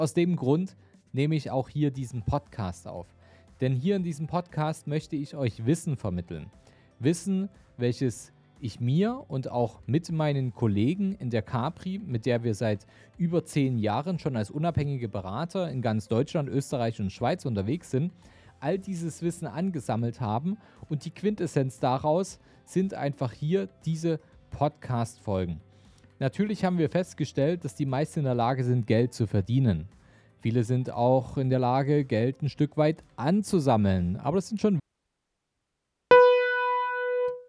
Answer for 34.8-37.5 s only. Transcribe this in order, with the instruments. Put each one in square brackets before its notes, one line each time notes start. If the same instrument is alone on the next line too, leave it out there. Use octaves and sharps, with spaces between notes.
[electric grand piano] B4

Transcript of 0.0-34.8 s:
aus dem Grund nehme ich auch hier diesen Podcast auf. Denn hier in diesem Podcast möchte ich euch Wissen vermitteln. Wissen, welches ich mir und auch mit meinen Kollegen in der Capri, mit der wir seit über zehn Jahren schon als unabhängige Berater in ganz Deutschland, Österreich und Schweiz unterwegs sind, all dieses Wissen angesammelt haben. Und die Quintessenz daraus sind einfach hier diese Podcast-Folgen. Natürlich haben wir festgestellt, dass die meisten in der Lage sind, Geld zu verdienen. Viele sind auch in der Lage, Geld ein Stück weit anzusammeln, aber das sind schon